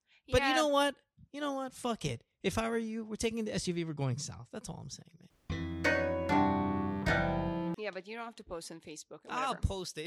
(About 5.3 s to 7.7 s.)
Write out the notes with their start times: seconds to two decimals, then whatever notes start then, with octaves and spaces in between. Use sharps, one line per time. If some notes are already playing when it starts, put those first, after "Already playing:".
5.49 F2 E3
5.84 B3 D#4 F#4 B4 C#5
6.29 G2 C3 D4 F#4
7.06 F#1 F3 G3 B3 D#4 E4